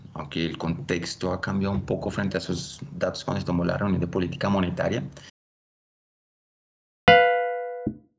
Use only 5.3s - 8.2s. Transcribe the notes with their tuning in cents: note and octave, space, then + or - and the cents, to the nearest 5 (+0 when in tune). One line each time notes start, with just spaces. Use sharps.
B4 +0 F5 +0